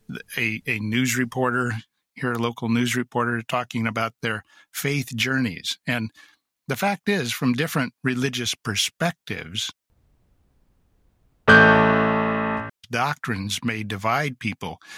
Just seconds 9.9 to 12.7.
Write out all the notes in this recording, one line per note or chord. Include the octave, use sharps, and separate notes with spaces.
A1 A3 D6 F#6 G6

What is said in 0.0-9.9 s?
a, a news reporter here, a local news reporter, talking about their faith journeys. And the fact is, from different religious perspectives,